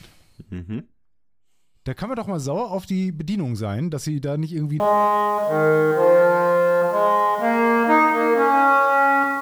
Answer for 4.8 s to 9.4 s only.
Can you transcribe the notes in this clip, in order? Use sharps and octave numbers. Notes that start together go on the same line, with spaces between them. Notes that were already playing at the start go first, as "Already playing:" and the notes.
Already playing: G#3
D#3
F3
G#3
A#3
D#4
A#3
C#4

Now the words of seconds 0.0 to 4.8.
Mhm. Da kann man doch mal sauer auf die Bedienung sein, dass sie da nicht irgendwie